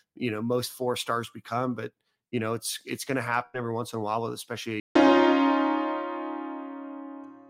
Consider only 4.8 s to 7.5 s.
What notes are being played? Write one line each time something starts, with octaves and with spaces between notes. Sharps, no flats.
C#4 D#4 F4